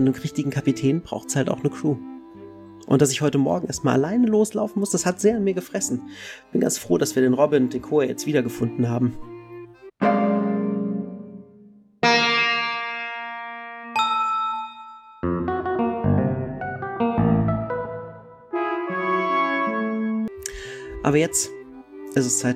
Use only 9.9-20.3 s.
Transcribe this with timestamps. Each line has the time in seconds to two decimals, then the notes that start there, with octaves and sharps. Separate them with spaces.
10.02 F#2 C3 G#3 A#3 D5 F5
12.03 A#3
13.96 A5 E6
15.23 F2
15.48 F#4
15.66 F#4
15.79 A#3
16.04 G1
16.18 C3
16.61 F#5
16.82 G4
17.00 A#3
17.18 A1
17.48 E5
17.70 B4
18.53 E4 F4 G#4
18.90 F#3 E4 C#5 C#6
19.29 C#4
19.67 A3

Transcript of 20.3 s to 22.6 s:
Aber jetzt ist es Zeit